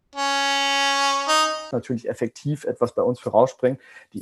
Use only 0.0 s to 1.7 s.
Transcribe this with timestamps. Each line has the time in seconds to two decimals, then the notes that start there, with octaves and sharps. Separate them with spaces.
0.15 C#4
1.28 D#4